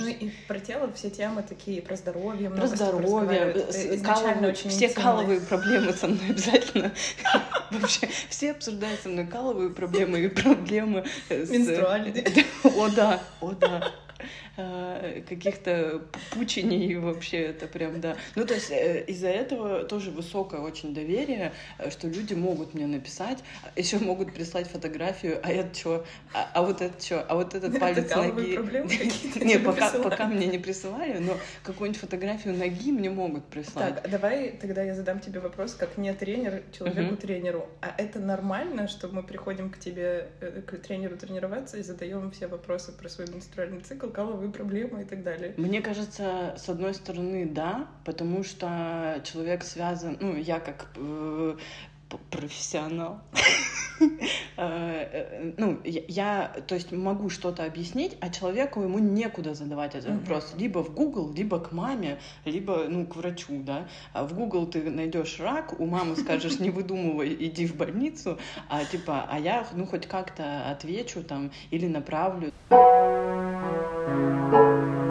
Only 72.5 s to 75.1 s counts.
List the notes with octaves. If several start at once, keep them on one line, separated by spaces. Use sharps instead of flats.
F#3 B4 F#5 B5
E3
C#3
A4 C#5 G#5 B5